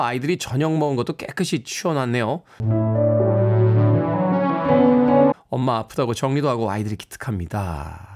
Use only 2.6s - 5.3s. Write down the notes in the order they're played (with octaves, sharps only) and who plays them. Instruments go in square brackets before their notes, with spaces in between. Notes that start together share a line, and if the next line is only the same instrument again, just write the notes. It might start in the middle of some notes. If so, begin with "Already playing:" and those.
Already playing: [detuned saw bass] A2
[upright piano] E4
D4
G3
F#3
F#3
D3
[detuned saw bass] E3
F#3
C#4
E3
[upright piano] C#4
[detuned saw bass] D3 [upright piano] B3
[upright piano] B3
C#4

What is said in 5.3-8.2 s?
엄마 아프다고 정리도 하고 아이들이 기특합니다.